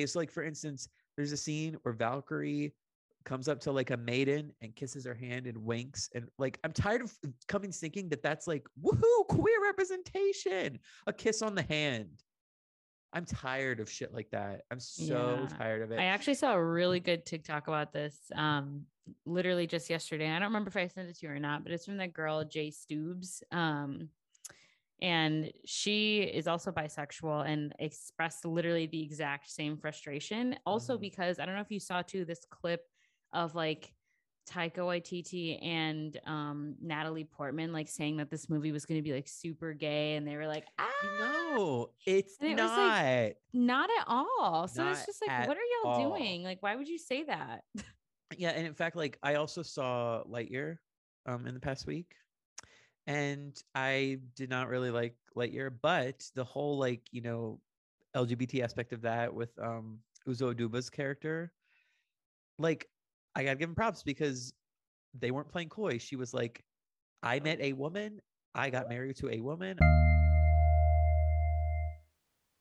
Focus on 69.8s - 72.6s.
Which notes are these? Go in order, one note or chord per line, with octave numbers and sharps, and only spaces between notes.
D#2 D#5 F5 C7